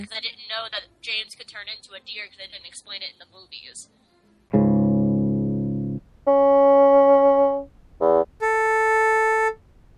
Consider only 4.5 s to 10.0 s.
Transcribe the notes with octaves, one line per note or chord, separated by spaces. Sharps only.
C#2 G#2 C#3
C#4
E2
A4